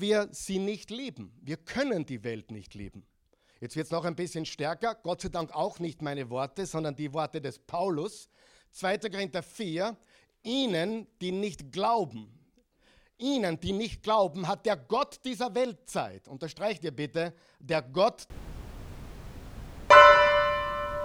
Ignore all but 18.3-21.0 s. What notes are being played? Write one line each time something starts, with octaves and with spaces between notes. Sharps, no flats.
D5 B5 C6 E6 F#6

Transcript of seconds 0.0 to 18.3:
wir sie nicht lieben. Wir können die Welt nicht lieben. Jetzt wird es noch ein bisschen stärker, Gott sei Dank auch nicht meine Worte, sondern die Worte des Paulus. 2. Korinther 4, ihnen, die nicht glauben, ihnen, die nicht glauben, hat der Gott dieser Weltzeit, unterstreicht ihr bitte, der Gott